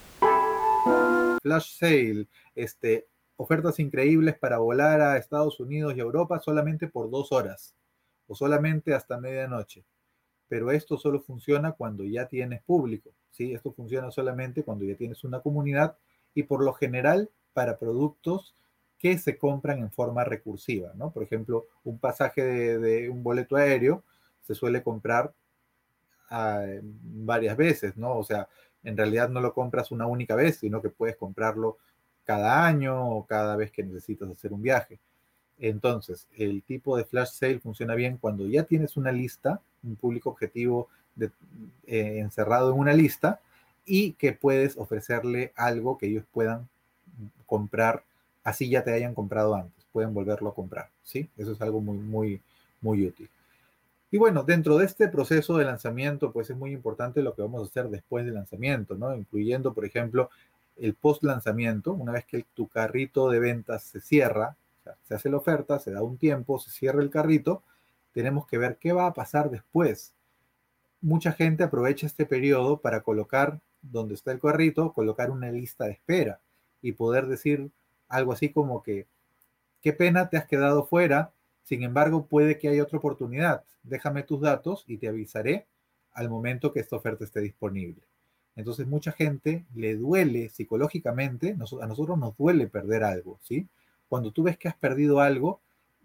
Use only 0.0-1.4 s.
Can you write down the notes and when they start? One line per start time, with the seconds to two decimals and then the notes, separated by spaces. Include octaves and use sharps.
0.22 G4 A4 G#5 B5
0.58 A5
0.86 B3 D#4 F4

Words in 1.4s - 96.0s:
Flash sale, este, ofertas increíbles para volar a Estados Unidos y Europa solamente por dos horas o solamente hasta medianoche. Pero esto solo funciona cuando ya tienes público, ¿sí? Esto funciona solamente cuando ya tienes una comunidad y por lo general para productos que se compran en forma recursiva, ¿no? Por ejemplo, un pasaje de, un boleto aéreo se suele comprar ah, varias veces, ¿no? O sea, en realidad no lo compras una única vez, sino que puedes comprarlo cada año o cada vez que necesitas hacer un viaje. Entonces, el tipo de flash sale funciona bien cuando ya tienes una lista, un público objetivo eh, encerrado en una lista y que puedes ofrecerle algo que ellos puedan comprar, así ya te hayan comprado antes, pueden volverlo a comprar, ¿sí? Eso es algo muy, muy, muy útil. Y bueno, dentro de este proceso de lanzamiento, pues es muy importante lo que vamos a hacer después del lanzamiento, ¿no? Incluyendo, por ejemplo, el post lanzamiento, una vez que tu carrito de ventas se cierra, se hace la oferta, se da un tiempo, se cierra el carrito, tenemos que ver qué va a pasar después. Mucha gente aprovecha este periodo para colocar donde está el carrito, colocar una lista de espera y poder decir algo así como que, qué pena te has quedado fuera, sin embargo puede que haya otra oportunidad, déjame tus datos y te avisaré al momento que esta oferta esté disponible. Entonces mucha gente le duele psicológicamente, a nosotros nos duele perder algo, ¿sí? Cuando tú ves que has perdido algo,